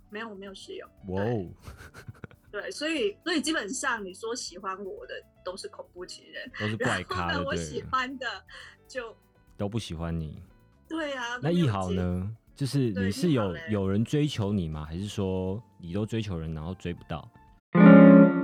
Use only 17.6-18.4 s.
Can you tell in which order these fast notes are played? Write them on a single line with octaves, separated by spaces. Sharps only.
F3 G#3 D4 A#3 C#4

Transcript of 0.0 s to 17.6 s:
没有，我没有室友。哇哦，对，所以所以基本上你说喜欢我的都是恐怖情人，都是怪咖，我喜欢的就都不喜欢你。对啊，那一豪呢？就是你是有有人追求你吗？还是说你都追求人，然后追不到？